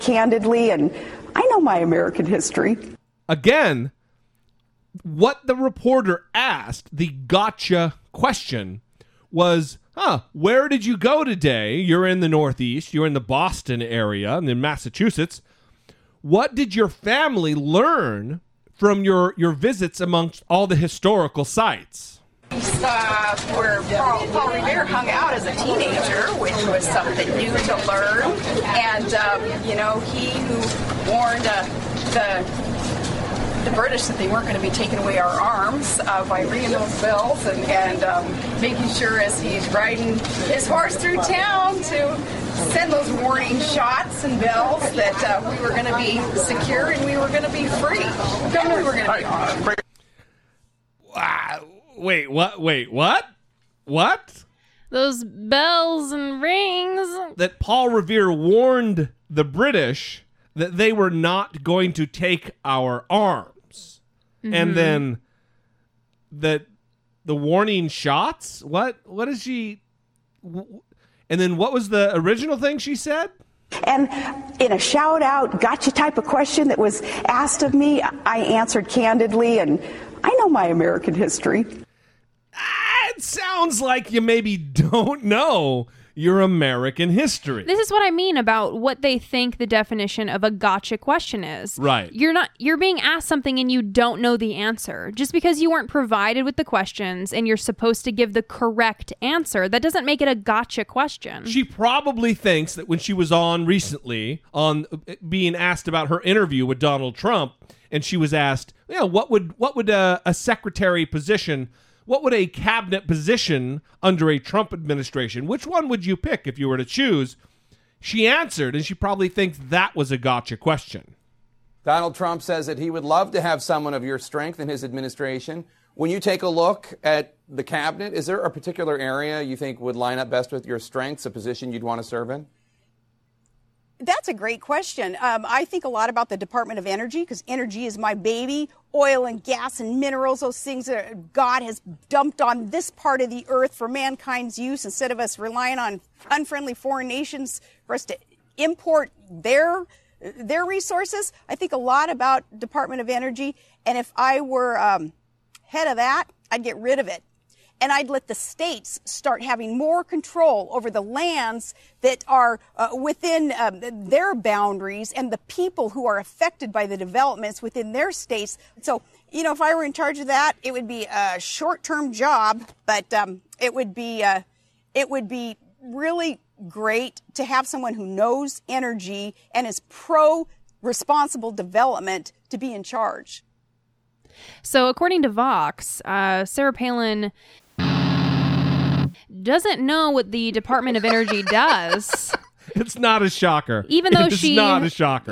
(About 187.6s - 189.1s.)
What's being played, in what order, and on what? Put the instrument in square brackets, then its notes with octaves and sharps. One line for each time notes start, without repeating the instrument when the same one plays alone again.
[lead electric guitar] F2 C#3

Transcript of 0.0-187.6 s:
candidly, and I know my American history. Again, what the reporter asked, the gotcha question, was, huh, where did you go today? You're in the Northeast, you're in the Boston area, and in Massachusetts. What did your family learn from your, your visits amongst all the historical sites? Uh, where Paul, Paul Revere hung out as a teenager, which was something new to learn. And, um, you know, he who warned uh, the the British that they weren't going to be taking away our arms uh, by ringing those bells and, and um, making sure as he's riding his horse through town to send those warning shots and bells that uh, we were going to be secure and we were going to be free. And we were going to be armed. Wow. Wait, what? Wait, what? What? Those bells and rings. That Paul Revere warned the British that they were not going to take our arms. Mhm. And then that the warning shots? What what is she And then what was the original thing she said? And in a shout out, gotcha type of question that was asked of me, I answered candidly, and I know my American history. It sounds like you maybe don't know your American history. This is what I mean about what they think the definition of a gotcha question is. Right. You're not you're being asked something and you don't know the answer. Just because you weren't provided with the questions and you're supposed to give the correct answer, that doesn't make it a gotcha question. She probably thinks that when she was on recently on uh, being asked about her interview with Donald Trump and she was asked, you know, what would what would a, a secretary position what would a cabinet position under a Trump administration? Which one would you pick if you were to choose? She answered, and she probably thinks that was a gotcha question. Donald Trump says that he would love to have someone of your strength in his administration. When you take a look at the cabinet, is there a particular area you think would line up best with your strengths, a position you'd want to serve in? That's a great question. Um, I think a lot about the Department of Energy because energy is my baby. Oil and gas and minerals, those things that God has dumped on this part of the earth for mankind's use instead of us relying on unfriendly foreign nations for us to import their their resources. I think a lot about Department of Energy, and if I were um, head of that, I'd get rid of it and I'd let the states start having more control over the lands that are uh, within um, their boundaries and the people who are affected by the developments within their states. So, you know, if I were in charge of that, it would be a short-term job, but um, it would be uh, it would be really great to have someone who knows energy and is pro responsible development to be in charge. So, according to Vox, uh, Sarah Palin